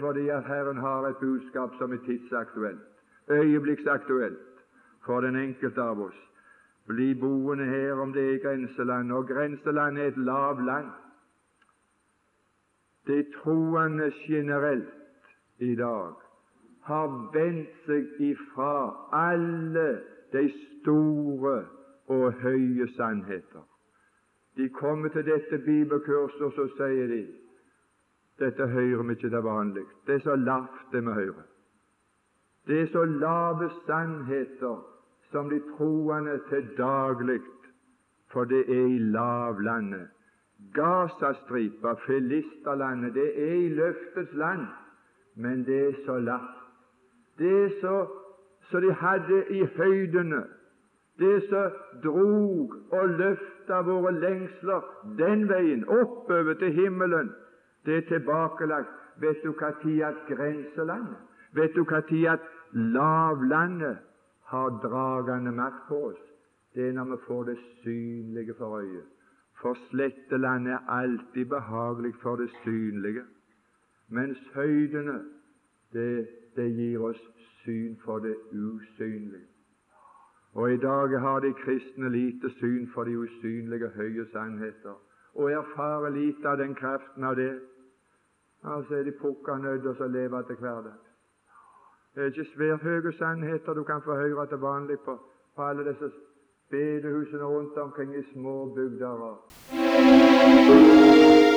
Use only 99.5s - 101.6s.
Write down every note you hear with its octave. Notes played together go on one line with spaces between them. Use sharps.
C4 C#4 E4
D#4 G#4 A#4 F5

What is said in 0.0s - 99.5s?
fordi at Herren har et budskap som er tidsaktuelt, øyeblikksaktuelt, for den enkelte av oss. Bli boende her om det er grenseland, og grenseland er et lavt land. De troende generelt i dag har vendt seg ifra alle de store og høye sannheter. De kommer til dette bibelkurset, og så sier de dette hører vi ikke til vanlig. Det er så lavt, det vi hører. Det er så lave sannheter som de troende til daglig, for det er i lavlandet. Gazastripa, Filisterlandet, det er i løftets land, men det er så lavt det er så, som de hadde i høydene, det som drog og løfta våre lengsler den veien, oppover til himmelen, det er tilbakelagt. Vet du hva tid at grenselandet, vet du hva tid at lavlandet har dragende makt på oss? Det er når vi får det synlige for øyet. For slettelandet er alltid behagelig for det synlige, mens høydene, det det gir oss syn for det usynlige. Og i dag har de kristne lite syn for de usynlige, høye sannheter, og erfarer lite av den kraften av det. Altså er de pukka nødt til å leve til hverdag. Det er ikke svært høye sannheter du kan få høre til vanlig på, på alle disse bedehusene rundt omkring i små bygder